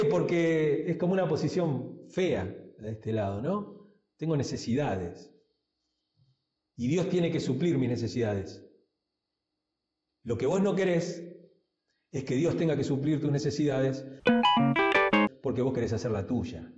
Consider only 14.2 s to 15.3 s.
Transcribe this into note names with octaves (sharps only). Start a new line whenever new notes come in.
A#3 B4
G#5 B5
C#3 A#3
E4 G4
G4 A4 B4 D5
G#3 D#4 C5 C#5